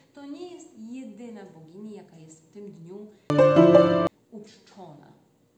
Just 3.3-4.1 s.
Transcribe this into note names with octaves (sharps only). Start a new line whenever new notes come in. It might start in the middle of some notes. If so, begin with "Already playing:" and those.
Already playing: D3 D5
C5
F3 E4
D5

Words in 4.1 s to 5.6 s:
uczczona.